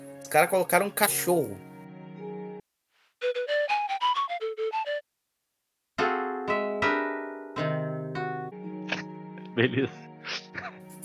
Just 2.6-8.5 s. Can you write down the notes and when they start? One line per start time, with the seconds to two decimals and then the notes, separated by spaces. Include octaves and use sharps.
3.22 B4
3.35 B4
3.47 D5
3.69 G#5
3.89 G5
4.01 B5
4.15 C#6
4.29 F5
4.41 A4
4.57 A4
4.72 A5
4.86 D5
5.98 C4 F4 F#4 G#4 A4
6.48 G#3 E5
6.82 D4 G4 G#4 A#4 B4 E5
7.56 C3 D#3 C4
8.15 F#4